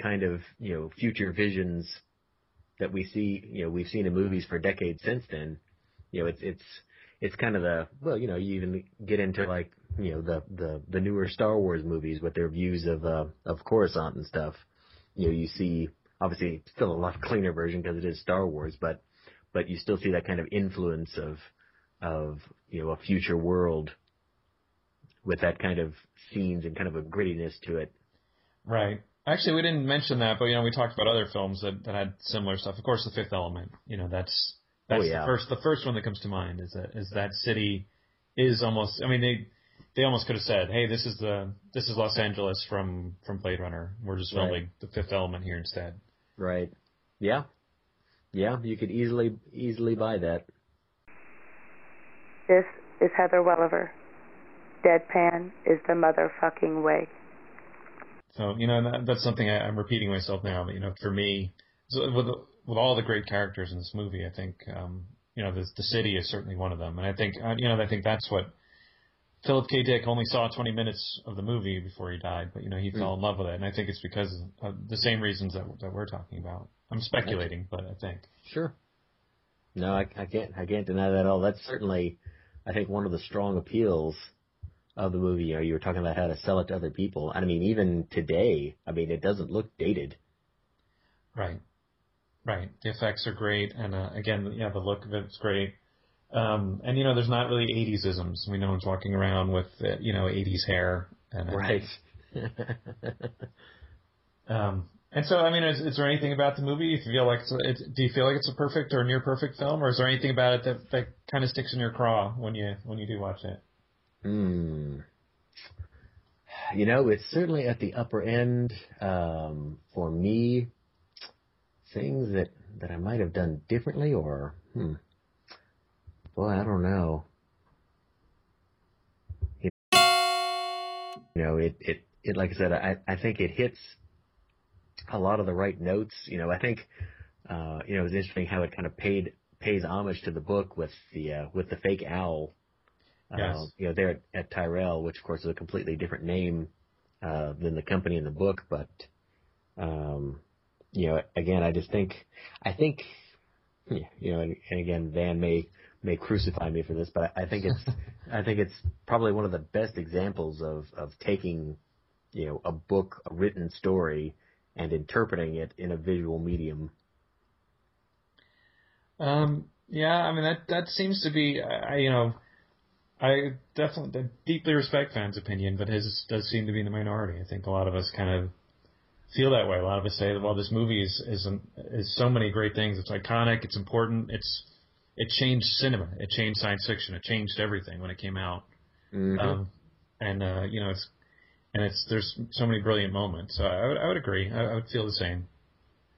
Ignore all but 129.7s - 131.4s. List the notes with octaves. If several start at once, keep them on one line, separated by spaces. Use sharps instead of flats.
F#4 F5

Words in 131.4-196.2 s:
know, it it it like I said, I I think it hits a lot of the right notes. You know, I think uh, you know it was interesting how it kind of paid pays homage to the book with the uh, with the fake owl Yes. uh, you know, there at, at Tyrell, which of course is a completely different name uh, than the company in the book. But um, you know, again, I just think, I think, you know, and, and again, Van may may crucify me for this, but I, I think it's, I think it's probably one of the best examples of of taking, you know, a book, a written story, and interpreting it in a visual medium. Um, yeah, I mean that that seems to be, I you know, I definitely deeply respect Van's opinion, but his does seem to be in the minority. I think a lot of us kind of feel that way. A lot of us say that well, this movie is is is so many great things. It's iconic. It's important. It's it changed cinema. It changed science fiction. It changed everything when it came out. Mhm. Um, and uh, you know, it's and it's there's so many brilliant moments. So I would I would agree. I, I would feel the same.